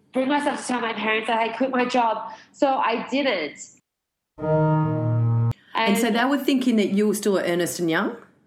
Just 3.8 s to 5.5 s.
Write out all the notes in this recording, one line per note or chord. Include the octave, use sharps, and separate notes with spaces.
D#3
A#2